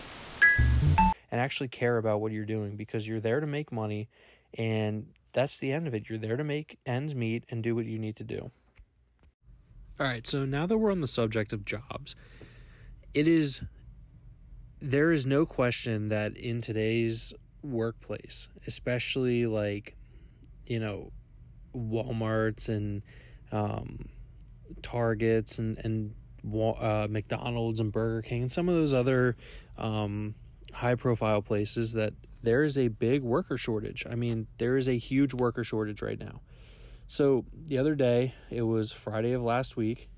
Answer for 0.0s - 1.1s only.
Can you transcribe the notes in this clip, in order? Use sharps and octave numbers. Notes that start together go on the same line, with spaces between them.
G#6 B6
C#2 A#2
F2 D3
D#1 F#3 A5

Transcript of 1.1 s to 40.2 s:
and actually care about what you're doing because you're there to make money and that's the end of it. You're there to make ends meet and do what you need to do. All right, so now that we're on the subject of jobs, it is there is no question that in today's workplace, especially like you know Walmart's and um, Targets and and uh, McDonald's and Burger King and some of those other um, high profile places that there is a big worker shortage. I mean, there is a huge worker shortage right now. So the other day, it was Friday of last week.